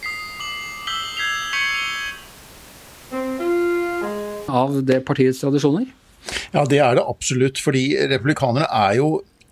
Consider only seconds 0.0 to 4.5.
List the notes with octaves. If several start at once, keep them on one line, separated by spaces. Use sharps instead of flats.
D#6 B6 C7
D6 F#7
D6 E6 G6 B6 F#7 G7
G6 G#6 B6 C7 F7 G7
C#6 G6 B6 C#7 F7 F#7
F7 G7
C4
F4
G#3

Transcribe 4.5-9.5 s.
av det partiets tradisjoner? Ja, det er det absolutt. Fordi republikanerne er jo